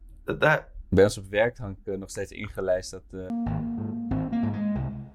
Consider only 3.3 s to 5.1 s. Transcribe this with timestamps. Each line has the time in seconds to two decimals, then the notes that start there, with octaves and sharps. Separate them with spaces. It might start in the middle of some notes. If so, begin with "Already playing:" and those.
Already playing: A#3
3.46 G#1
3.78 G#2
4.11 G#1 C4
4.32 A#3
4.43 G#2
4.53 G#3
4.75 C2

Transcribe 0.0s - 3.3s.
dat- daar, bij ons op werk hangt eh, nog steeds ingelijst dat,